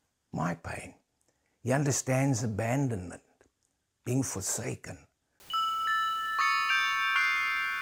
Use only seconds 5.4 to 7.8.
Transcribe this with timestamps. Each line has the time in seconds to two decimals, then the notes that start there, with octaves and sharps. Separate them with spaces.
5.50 E6 F#7
5.87 A6
6.39 C#6 D#6 A6 C#7
6.69 D#6 G6 D7 F7
7.16 C#6 F6 F#6 C7 D7 F7